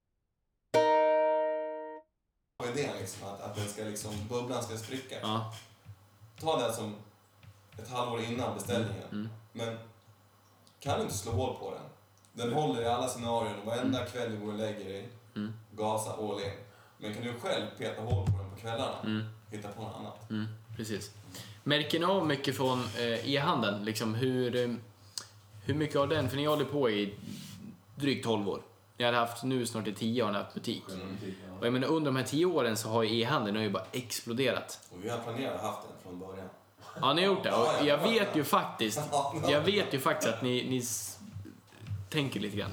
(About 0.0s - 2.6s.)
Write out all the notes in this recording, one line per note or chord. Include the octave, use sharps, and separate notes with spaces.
D#4 A#4